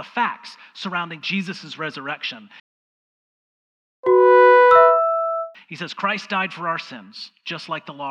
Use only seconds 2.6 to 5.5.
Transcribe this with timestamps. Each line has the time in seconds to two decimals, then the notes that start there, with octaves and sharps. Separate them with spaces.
4.06 F#4 B4
4.71 E5 E6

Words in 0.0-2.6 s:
the facts surrounding Jesus' resurrection.